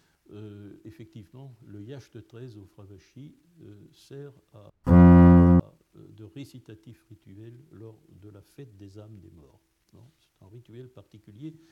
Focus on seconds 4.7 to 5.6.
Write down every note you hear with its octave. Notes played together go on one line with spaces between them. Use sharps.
F2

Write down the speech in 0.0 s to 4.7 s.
euh, effectivement, le yacht 13 au Fravashi euh, sert